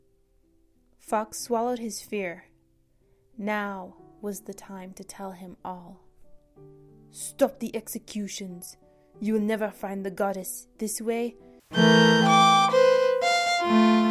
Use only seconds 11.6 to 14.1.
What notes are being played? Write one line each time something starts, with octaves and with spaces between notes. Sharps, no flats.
E3 A3 A#4 G6
G5 D6
B4 C5
F5
A3 F4